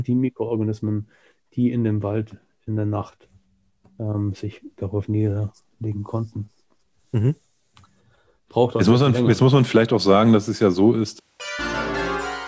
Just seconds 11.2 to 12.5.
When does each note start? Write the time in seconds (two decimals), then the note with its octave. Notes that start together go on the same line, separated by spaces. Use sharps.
11.40 B4 D5 F6 G6 D7
11.59 A#1 D4 F4 A5 G6 A#6
11.73 A#1 C3 D4 C#5
11.94 C#4 F4 G4 G#4 C5 G#5
12.19 A#4 F#5 B5 C6 F6 F#6